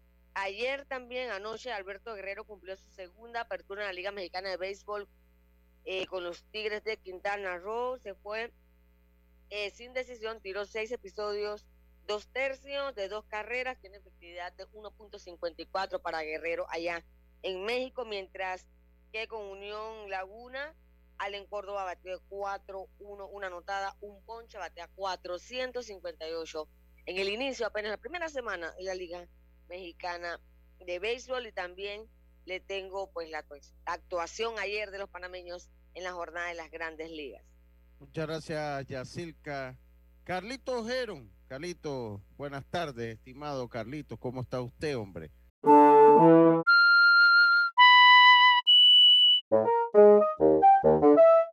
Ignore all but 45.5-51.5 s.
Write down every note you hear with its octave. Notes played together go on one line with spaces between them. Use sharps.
D3 A5
E3
F6
B5
F#7
A2
A#4
G#3
D#5
D#2
G5
D#2
D3
E5